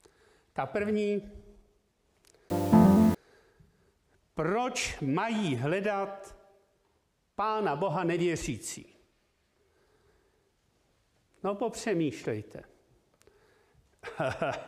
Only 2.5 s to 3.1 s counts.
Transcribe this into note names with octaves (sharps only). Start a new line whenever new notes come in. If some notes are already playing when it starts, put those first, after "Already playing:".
Already playing: G2 F3
F2 A3
G3
A3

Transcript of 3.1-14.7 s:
proč mají hledat Pána Boha nevěřící. No popřemýšlejte.